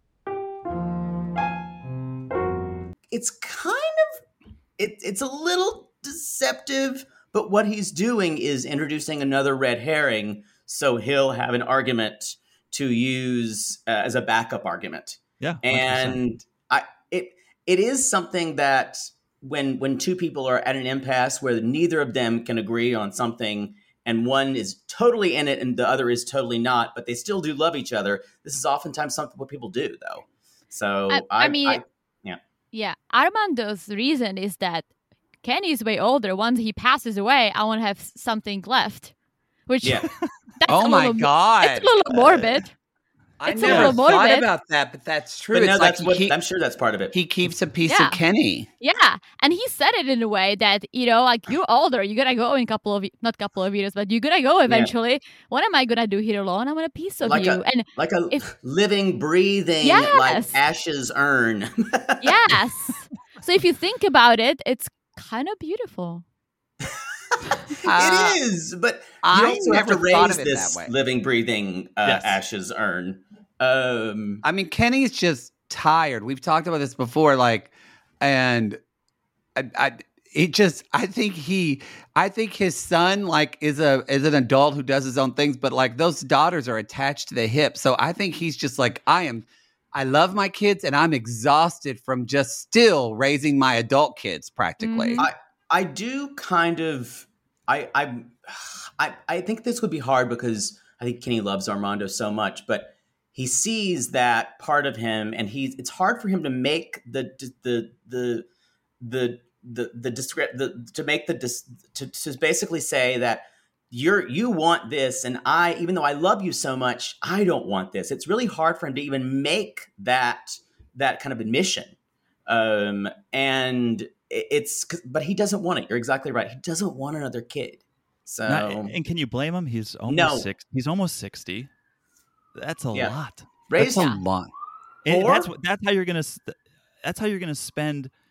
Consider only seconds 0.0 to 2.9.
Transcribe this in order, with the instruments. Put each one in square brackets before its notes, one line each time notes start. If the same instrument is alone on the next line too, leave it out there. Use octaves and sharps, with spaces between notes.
[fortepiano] G4
[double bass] D#2 F3 [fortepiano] F4
[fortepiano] F5 G#5 A5
[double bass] C3
[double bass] G1 F2 [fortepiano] F#4 A#4 C5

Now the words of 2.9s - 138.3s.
it's kind of it, it's a little deceptive, but what he's doing is introducing another red herring so he'll have an argument to use uh, as a backup argument Yeah, 100%. and I it it is something that when when two people are at an impasse where neither of them can agree on something and one is totally in it and the other is totally not, but they still do love each other. This is oftentimes something what people do though. So I- I, I mean, Yeah, yeah. Armando's reason is that Kenny's way older. Once he passes away, I want to have something left. Which Yeah. that's Oh a my little, god! It's a little morbid. I it's a never thought morbid. about that, but that's true. but no, that's he, what keep- I'm sure that's part of it. he keeps a piece Yeah. of Kenny. Yeah, and he said it in a way that you know, like you're older, you're gonna go in a couple of not couple of years, but you're gonna go eventually. What am I gonna do here alone? I want a piece of Like you. a- and like a if- living, breathing, like ashes urn. yes, so if you think about it, it's kind of beautiful. Uh, it is, but you I also have to raise this living, breathing uh, Yes. ashes urn. Um, I mean, Kenny's just tired. We've talked about this before, like, and I, I, it just, I think he, I think his son, like, is a is an adult who does his own things, but like those daughters are attached to the hip. So I think he's just like, I am. I love my kids, and I'm exhausted from just still raising my adult kids, practically. Mhm. I do kind of I I I I think this would be hard because I think Kenny loves Armando so much, but he sees that part of him and he's it's hard for him to make the the the the the the, descri- the to make the to, to basically say that you're you want this and I even though I love you so much I don't want this. It's really hard for him to even make that that kind of admission. Um and it's but he doesn't want it. You're exactly right. He doesn't want another kid. So Not- and can you blame him? He's almost No. six. He's almost sixty. That's a Yeah. lot. raise That's a lot. And that's that's how you're gonna that's how you're gonna spend